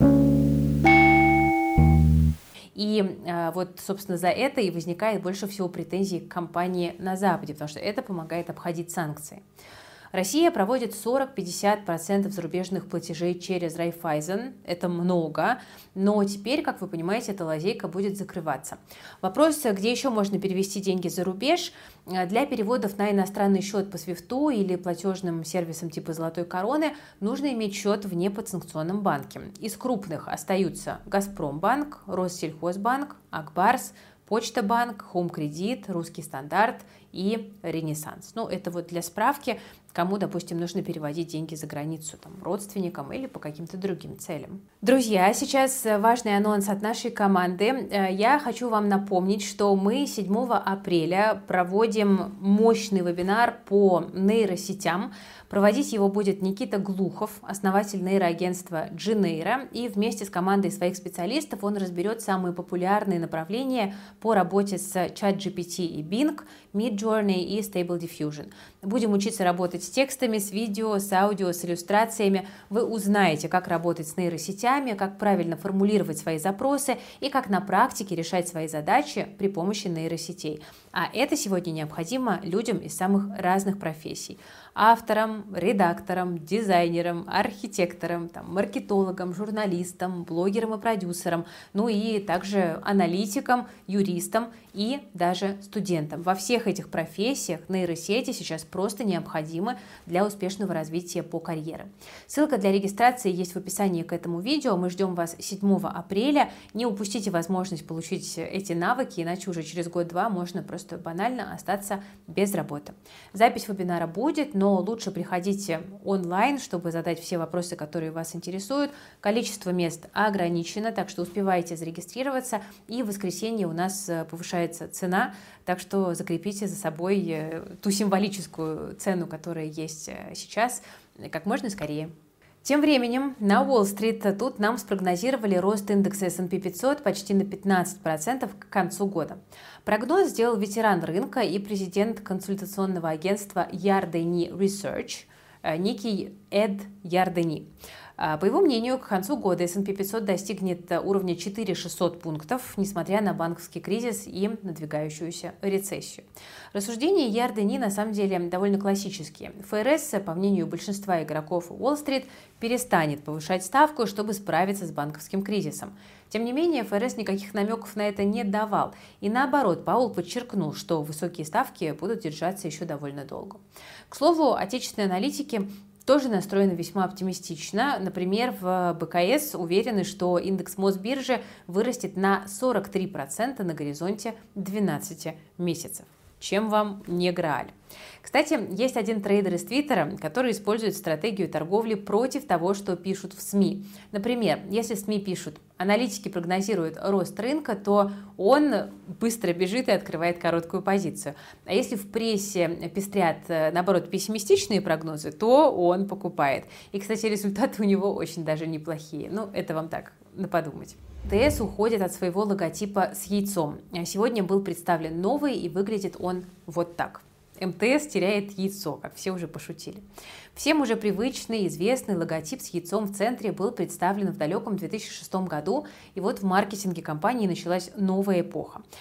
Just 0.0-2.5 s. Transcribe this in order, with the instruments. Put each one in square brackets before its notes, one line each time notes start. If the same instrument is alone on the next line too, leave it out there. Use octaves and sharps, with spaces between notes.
[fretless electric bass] D2 C4 C#4
[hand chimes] E4 G5 C#7
[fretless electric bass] D#2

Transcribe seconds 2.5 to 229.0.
И э, вот, собственно, за это и возникает больше всего претензий к компании на Западе, потому что это помогает обходить санкции. Россия проводит 40-50% зарубежных платежей через Райфайзен. Это много, но теперь, как вы понимаете, эта лазейка будет закрываться. Вопрос, где еще можно перевести деньги за рубеж, для переводов на иностранный счет по свифту или платежным сервисам типа «Золотой короны» нужно иметь счет в неподсанкционном банке. Из крупных остаются «Газпромбанк», «Россельхозбанк», «Акбарс», Почта Банк, Home Кредит, Русский стандарт и Ренессанс. Ну, это вот для справки, кому, допустим, нужно переводить деньги за границу, там, родственникам или по каким-то другим целям. Друзья, сейчас важный анонс от нашей команды. Э, я хочу вам напомнить, что мы 7 апреля проводим мощный вебинар по нейросетям, Проводить его будет Никита Глухов, основатель нейроагентства Genera, и вместе с командой своих специалистов он разберет самые популярные направления по работе с ChatGPT и Bing, Midjourney и Stable Diffusion. Будем учиться работать с текстами, с видео, с аудио, с иллюстрациями. Вы узнаете, как работать с нейросетями, как правильно формулировать свои запросы и как на практике решать свои задачи при помощи нейросетей. А это сегодня необходимо людям из самых разных профессий автором, редактором, дизайнером, архитектором, там, маркетологом, журналистом, блогером и продюсером, ну и также аналитиком, юристом и даже студентом. Во всех этих профессиях нейросети сейчас просто необходимы для успешного развития по карьере. Ссылка для регистрации есть в описании к этому видео. Мы ждем вас 7 апреля. Не упустите возможность получить эти навыки, иначе уже через год-два можно просто банально остаться без работы. Запись вебинара будет, но лучше приходите онлайн, чтобы задать все вопросы, которые вас интересуют. Количество мест ограничено, так что успевайте зарегистрироваться. И в воскресенье у нас э, повышается цена, так что закрепите за собой э, ту символическую цену, которая есть э, сейчас, как можно скорее. Тем временем на Уолл-стрит тут нам спрогнозировали рост индекса S&P 500 почти на 15% к концу года. Прогноз сделал ветеран рынка и президент консультационного агентства Yardeni Research э, некий Эд Ярдени. А, по его мнению, к концу года S&P 500 достигнет уровня 4600 пунктов, несмотря на банковский кризис и надвигающуюся рецессию. Рассуждения Ярдени на самом деле довольно классические. ФРС, по мнению большинства игроков Уолл-стрит, перестанет повышать ставку, чтобы справиться с банковским кризисом. Тем не менее, ФРС никаких намеков на это не давал. И наоборот, Паул подчеркнул, что высокие ставки будут держаться еще довольно долго. К слову, отечественные аналитики тоже настроены весьма оптимистично. Например, в БКС уверены, что индекс Мосбиржи вырастет на 43% на горизонте 12 месяцев. Чем вам не Грааль? Кстати, есть один трейдер из Твиттера, который использует стратегию торговли против того, что пишут в СМИ. Например, если СМИ пишут, аналитики прогнозируют рост рынка, то он быстро бежит и открывает короткую позицию. А если в прессе пестрят, э, наоборот, пессимистичные прогнозы, то он покупает. И, кстати, результаты у него очень даже неплохие. Ну, это вам так, на подумать. ТС уходит от своего логотипа с яйцом. Сегодня был представлен новый и выглядит он вот так. МТС теряет яйцо, как все уже пошутили. Всем уже привычный, известный логотип с яйцом в центре был представлен в далеком 2006 году, и вот в маркетинге компании началась новая эпоха.